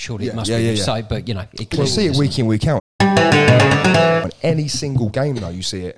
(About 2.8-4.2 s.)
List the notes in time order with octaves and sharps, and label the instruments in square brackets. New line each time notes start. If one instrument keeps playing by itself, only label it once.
[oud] G3
E3
D3
B2
C#3
D3
F#3
E3